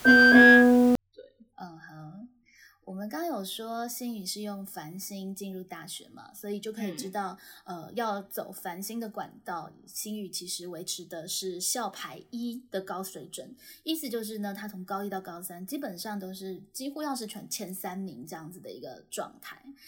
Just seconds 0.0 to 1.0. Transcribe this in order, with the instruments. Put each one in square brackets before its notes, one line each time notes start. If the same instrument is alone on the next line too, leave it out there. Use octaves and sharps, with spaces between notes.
[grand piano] B3 [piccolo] G6
[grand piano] B3 [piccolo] G#6